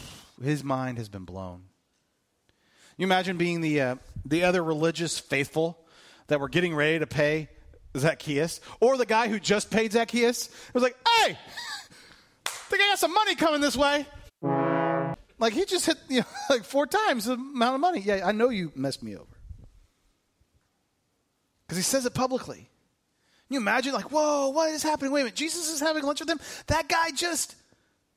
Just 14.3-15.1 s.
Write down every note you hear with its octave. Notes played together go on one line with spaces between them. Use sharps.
C#3 E3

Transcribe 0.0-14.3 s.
his mind has been blown. You imagine being the, uh, the other religious faithful that were getting ready to pay Zacchaeus, or the guy who just paid Zacchaeus. It was like, hey, think I got some money coming this way.